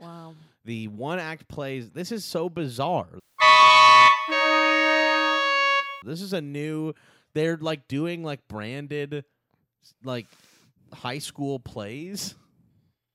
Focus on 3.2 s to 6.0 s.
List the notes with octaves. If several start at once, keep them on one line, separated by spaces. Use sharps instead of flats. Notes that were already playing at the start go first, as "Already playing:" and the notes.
D#5 A5 B5 C#6
D#4 C#5